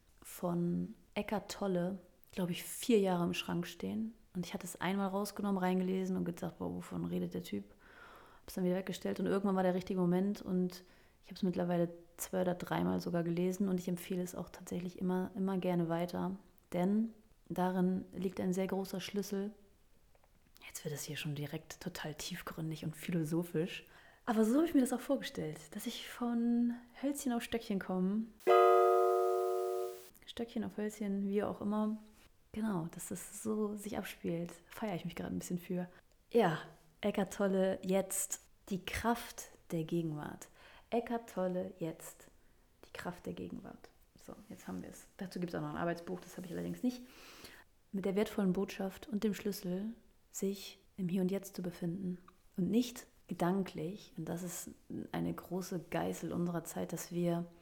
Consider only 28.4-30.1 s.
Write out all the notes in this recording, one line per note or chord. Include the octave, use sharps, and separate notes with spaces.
F#4 A#4 D5 F5 D#6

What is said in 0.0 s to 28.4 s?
von Eckart Tolle, glaube ich, vier Jahre im Schrank stehen. Und ich hatte es einmal rausgenommen, reingelesen und gedacht, boah, wovon redet der Typ? es dann wieder weggestellt und irgendwann war der richtige Moment und ich habe es mittlerweile zwei oder dreimal sogar gelesen und ich empfehle es auch tatsächlich immer, immer gerne weiter, denn darin liegt ein sehr großer Schlüssel. Jetzt wird es hier schon direkt total tiefgründig und philosophisch. Aber so habe ich mir das auch vorgestellt, dass ich von Hölzchen auf Stöckchen komme,